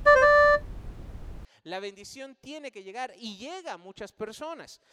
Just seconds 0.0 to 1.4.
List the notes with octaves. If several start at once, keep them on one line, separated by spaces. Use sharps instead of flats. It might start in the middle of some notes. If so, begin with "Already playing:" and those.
D5
C5
D5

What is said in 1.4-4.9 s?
la bendición tiene que llegar y llega a muchas personas.